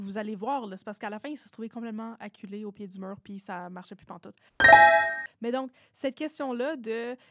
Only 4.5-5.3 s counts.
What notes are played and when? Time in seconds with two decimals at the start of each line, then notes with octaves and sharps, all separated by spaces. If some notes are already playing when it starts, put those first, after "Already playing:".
4.60 G6
4.64 A#6
4.68 E5
4.72 G#5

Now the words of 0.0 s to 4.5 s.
Vous allez voir, c'est parce qu'à la fin, il s'est trouvé complètement acculé au pied du mur, puis ça marchait plus pantoute.